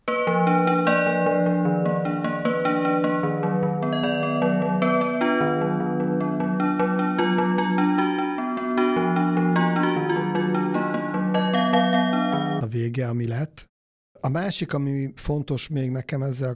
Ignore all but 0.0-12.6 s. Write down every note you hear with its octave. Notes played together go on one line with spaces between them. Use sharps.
A#3 B4
F3
D4
D4
A#3 D5
F3
F3
F3
D#3
A#3
D4
A#3
A#3 B4
D4
D4
A#3
D#3
F#3
D#3
B3
D#5
D#3 D5
B3
F#3
F#3
B3 B4
B3
D4 F4
D#3
F#3
D#3
F#3
B3
F#3
D4
F#3
D4
F#3 F4
F#3
F#3 F4
D4
D4 F#4
D4
B3
B3
D4 F#4
F3
D4
F3
A#3 F4
D4
F#4
D#3
F4
F#3
F#3 F4
D4
A#3 D#4
A#3
F#3
F#3 D#5
B3 F5
F#3 F5
B3 F5
D4
D#3 F5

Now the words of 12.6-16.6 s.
a vége, ami lett. A másik, ami fontos még nekem ezzel